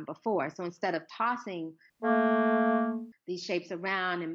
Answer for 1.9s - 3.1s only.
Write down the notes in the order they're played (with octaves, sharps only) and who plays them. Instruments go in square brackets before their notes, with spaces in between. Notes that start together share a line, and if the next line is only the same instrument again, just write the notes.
[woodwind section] A3 A#3